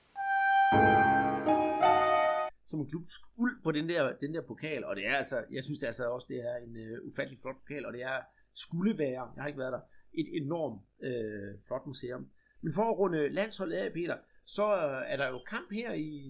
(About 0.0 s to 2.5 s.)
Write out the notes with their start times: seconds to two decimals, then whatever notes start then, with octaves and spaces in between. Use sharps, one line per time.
0.18 G5
0.72 C#2 A2 G#3
1.46 D#4 G#5
1.81 D#5 F5 F#5 A5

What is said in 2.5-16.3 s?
som en glupsk uld på den der, den der pokal. Og det er altså, jeg synes det er altså også, det er en uh, ufattelig flot pokal, og det er, skulle være, jeg har ikke været der, et enormt uh, flot museum. Men for at runde landsholdet af, Peter, så er der jo kamp her i,